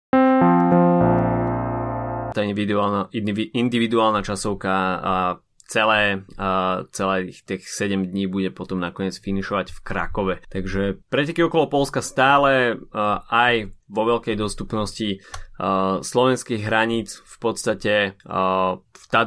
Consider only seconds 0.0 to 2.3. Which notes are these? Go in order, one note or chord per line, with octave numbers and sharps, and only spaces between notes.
C4
F3
F3
A#1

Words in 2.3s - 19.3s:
tá individuálna, individuálna časovka a celé, uh, celé tých 7 dní bude potom nakoniec finišovať v Krakove. Takže preteky okolo Polska stále uh, aj vo veľkej dostupnosti uh, slovenských hraníc v podstate uh, tá